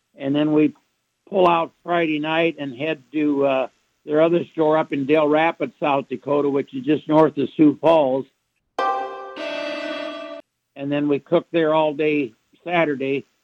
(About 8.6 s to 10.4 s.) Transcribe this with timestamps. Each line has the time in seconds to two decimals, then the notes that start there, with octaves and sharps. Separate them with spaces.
8.78 G4 C5 D6
9.37 D4 D#4 E5